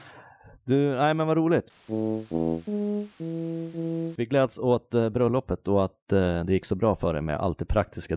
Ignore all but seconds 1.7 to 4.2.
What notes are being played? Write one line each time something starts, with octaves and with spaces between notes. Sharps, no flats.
A2
E2
G#3
E3
E3